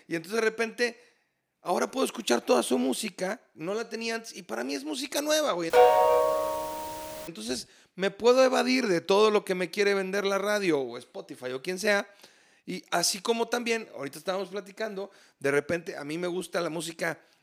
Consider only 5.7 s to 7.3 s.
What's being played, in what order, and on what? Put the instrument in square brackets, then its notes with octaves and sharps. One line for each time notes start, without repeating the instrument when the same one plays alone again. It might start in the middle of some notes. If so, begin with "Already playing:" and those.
[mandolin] D#4 A#4 C#5 [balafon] B4 F#5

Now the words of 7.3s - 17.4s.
Entonces me puedo evadir de todo lo que me quiere vender la radio o Spotify o quien sea. Y así como también, ahorita estábamos platicando, de repente a mí me gusta la música